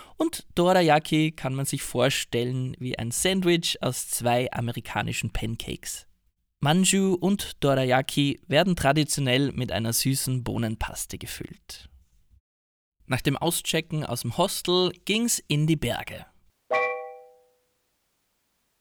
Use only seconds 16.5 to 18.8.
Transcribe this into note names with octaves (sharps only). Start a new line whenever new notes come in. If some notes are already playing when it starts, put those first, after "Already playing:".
B4 D#5 G5 C#6 B6 D7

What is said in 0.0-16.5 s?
und Dorayaki kann man sich vorstellen wie ein Sandwich aus zwei amerikanischen Pancakes. Manju und Dorayaki werden traditionell mit einer süßen Bohnenpaste gefüllt. Nach dem Auschecken aus dem Hostel ging's in die Berge